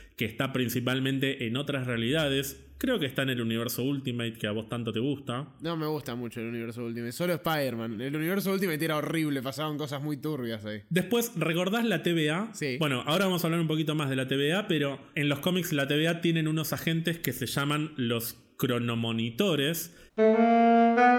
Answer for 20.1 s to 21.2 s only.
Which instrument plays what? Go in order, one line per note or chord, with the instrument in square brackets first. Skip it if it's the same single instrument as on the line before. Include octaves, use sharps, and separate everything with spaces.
[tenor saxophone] A3
A#3
B3